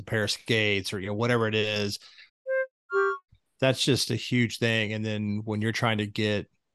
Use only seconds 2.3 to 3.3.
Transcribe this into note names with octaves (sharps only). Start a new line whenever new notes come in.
C5
G4 C#6 F6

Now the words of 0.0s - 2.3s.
a pair of skates, or you know, whatever it is.